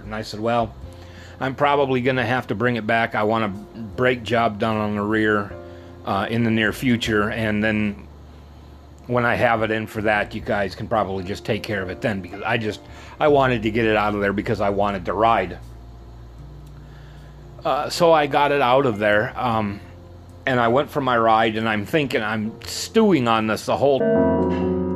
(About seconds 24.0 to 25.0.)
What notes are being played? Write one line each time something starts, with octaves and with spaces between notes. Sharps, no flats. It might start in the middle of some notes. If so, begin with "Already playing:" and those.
Already playing: D#3 A3 A#3 C#4
F2
F#3
F#3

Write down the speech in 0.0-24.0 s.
And I said, well, I'm probably going to have to bring it back. I want a brake job done on the rear uh, in the near future, and then when I have it in for that, you guys can probably just take care of it then because I just I wanted to get it out of there because I wanted to ride. Uh, so I got it out of there, um, and I went for my ride, and I'm thinking I'm stewing on this the whole